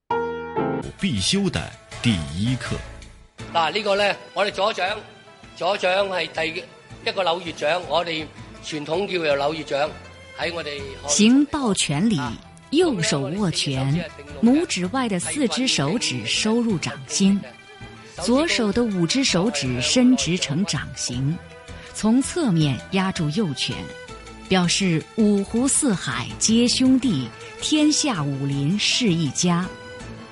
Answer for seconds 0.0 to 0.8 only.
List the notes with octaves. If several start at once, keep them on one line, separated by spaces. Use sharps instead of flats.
E2 A#4
C#3 E3 A3 C4 A4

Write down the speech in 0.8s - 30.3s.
必修的第一课。嗱，呢個咧，我哋左掌，左掌係第一個柳葉掌，我哋傳統叫做柳葉掌。行抱拳礼，右手握拳，拇指外的四只手指收入掌心，左手的五只手指伸直成掌形，从侧面压住右拳，表示五湖四海皆兄弟，天下武林是一家。